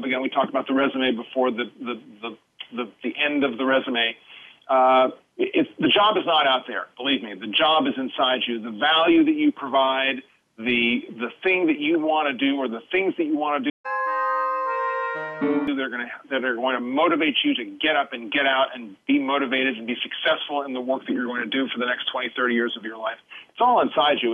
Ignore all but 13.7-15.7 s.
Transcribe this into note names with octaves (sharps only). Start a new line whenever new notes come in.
C5 G#5
D#4
A#4
D#3
C#4 D4 A4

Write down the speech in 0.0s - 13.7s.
Again, we talked about the resume before the the the, the, the end of the resume. Uh, it's, the job is not out there. Believe me, the job is inside you. The value that you provide, the the thing that you want to do, or the things that you want to